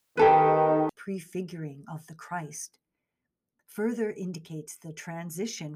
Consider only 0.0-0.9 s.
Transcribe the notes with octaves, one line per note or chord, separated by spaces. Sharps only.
D#3 G4 A4 B4